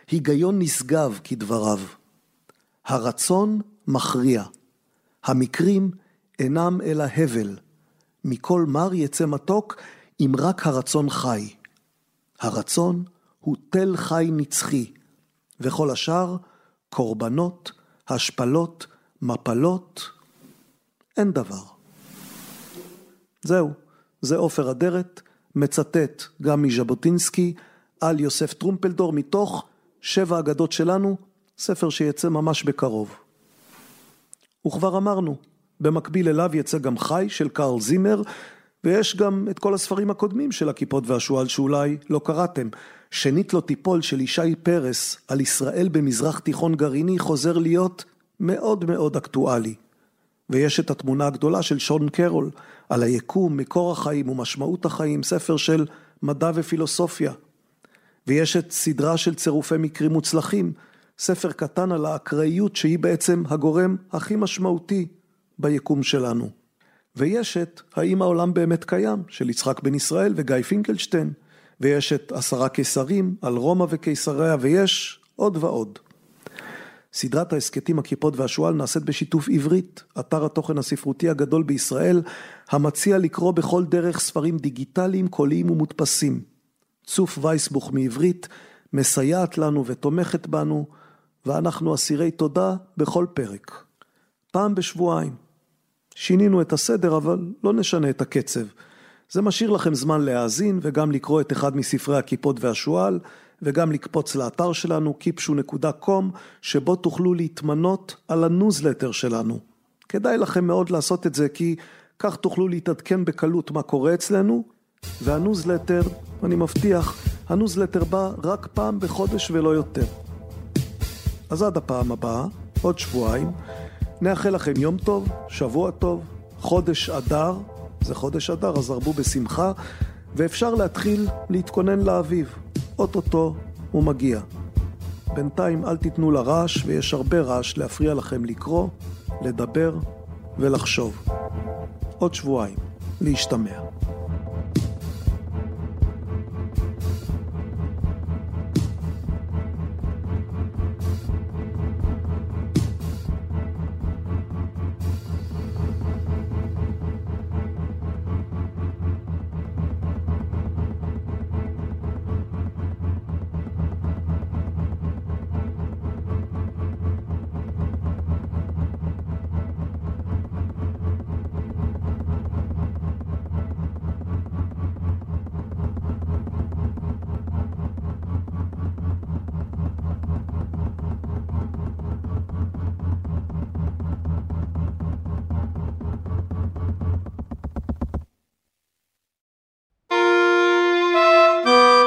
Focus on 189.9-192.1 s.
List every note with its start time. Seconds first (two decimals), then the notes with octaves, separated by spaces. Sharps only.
190.11 F4 A#4
191.14 E5
191.66 B3 D6 G6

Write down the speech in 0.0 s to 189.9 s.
היגיון נשגב כדבריו. הרצון מכריע. המקרים אינם אלא הבל. מכל מר יצא מתוק אם רק הרצון חי. הרצון הוא תל חי נצחי, וכל השאר קורבנות, השפלות, מפלות, אין דבר. זהו, זה עופר אדרת, מצטט גם מז'בוטינסקי על יוסף טרומפלדור מתוך שבע אגדות שלנו, ספר שיצא ממש בקרוב. וכבר אמרנו, במקביל אליו יצא גם חי של קרל זימר, ויש גם את כל הספרים הקודמים של הכיפות והשועל שאולי לא קראתם. שנית לא תיפול של ישי פרס על ישראל במזרח תיכון גרעיני חוזר להיות מאוד מאוד אקטואלי. ויש את התמונה הגדולה של שון קרול על היקום, מקור החיים ומשמעות החיים, ספר של מדע ופילוסופיה. ויש את סדרה של צירופי מקרים מוצלחים, ספר קטן על האקראיות שהיא בעצם הגורם הכי משמעותי ביקום שלנו. ויש את האם העולם באמת קיים, של יצחק בן ישראל וגיא פינקלשטיין, ויש את עשרה קיסרים על רומא וקיסריה, ויש עוד ועוד. סדרת ההסכתים הכיפות והשועל נעשית בשיתוף עברית, אתר התוכן הספרותי הגדול בישראל, המציע לקרוא בכל דרך ספרים דיגיטליים, קוליים ומודפסים. צוף וייסבוך מעברית מסייעת לנו ותומכת בנו, ואנחנו אסירי תודה בכל פרק. פעם בשבועיים. שינינו את הסדר, אבל לא נשנה את הקצב. זה משאיר לכם זמן להאזין וגם לקרוא את אחד מספרי הכיפות והשועל, וגם לקפוץ לאתר שלנו, kipshu.com, שבו תוכלו להתמנות על הניוזלטר שלנו. כדאי לכם מאוד לעשות את זה, כי כך תוכלו להתעדכן בקלות מה קורה אצלנו, והניוזלטר, אני מבטיח, הניוזלטר בא רק פעם בחודש ולא יותר. אז עד הפעם הבאה, עוד שבועיים. נאחל לכם יום טוב, שבוע טוב, חודש אדר, זה חודש אדר, אז הרבו בשמחה, ואפשר להתחיל להתכונן לאביב. אוטוטו הוא מגיע. בינתיים אל תיתנו לרעש, ויש הרבה רעש להפריע לכם לקרוא, לדבר ולחשוב. עוד שבועיים, להשתמע.